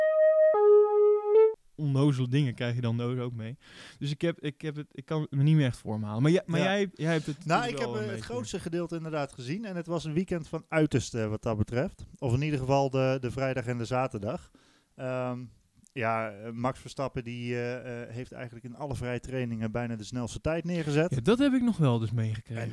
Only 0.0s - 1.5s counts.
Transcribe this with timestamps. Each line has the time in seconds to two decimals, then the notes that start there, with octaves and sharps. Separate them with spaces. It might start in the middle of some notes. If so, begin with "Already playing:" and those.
Already playing: D#5
0.54 G#4
1.35 A4